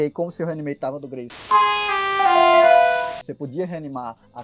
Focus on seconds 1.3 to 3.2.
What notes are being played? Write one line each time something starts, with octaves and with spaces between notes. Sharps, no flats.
G#4 C6
G4
G5
F4 F#5
E5
E5
B4 F5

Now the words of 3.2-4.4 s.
você podia reanimar a